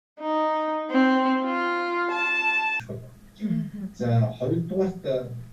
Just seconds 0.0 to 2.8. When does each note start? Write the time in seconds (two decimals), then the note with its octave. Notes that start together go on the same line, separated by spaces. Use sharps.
0.20 D#4
0.91 C4
1.45 F4
2.11 A5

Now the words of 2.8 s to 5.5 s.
чухал. За хоёрдугаарт